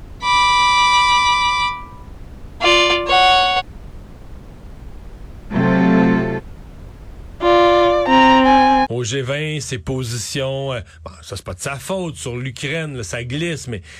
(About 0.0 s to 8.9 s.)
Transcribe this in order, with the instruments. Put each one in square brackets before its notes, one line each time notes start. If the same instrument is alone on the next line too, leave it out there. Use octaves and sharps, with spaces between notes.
[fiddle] B5 D6
F4 D5
C#5 F#5
[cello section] C3 F#3 A3 F4 A4
[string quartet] F4 [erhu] D5
[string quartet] C4 [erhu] A#5
[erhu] G#5